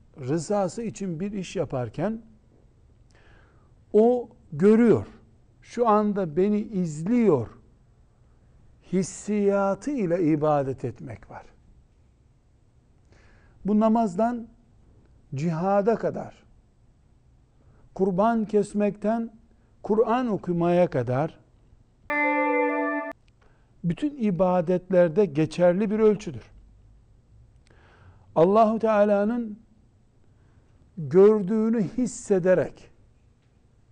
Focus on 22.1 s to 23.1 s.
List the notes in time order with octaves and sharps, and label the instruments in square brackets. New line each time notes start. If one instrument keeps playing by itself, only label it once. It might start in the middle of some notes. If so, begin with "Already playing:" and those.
Already playing: [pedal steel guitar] D4
[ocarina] C5
C5
B4
E5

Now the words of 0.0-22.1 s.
rızası için bir iş yaparken o görüyor. Şu anda beni izliyor hissiyatı ile ibadet etmek var. Bu namazdan cihada kadar, kurban kesmekten Kur'an okumaya kadar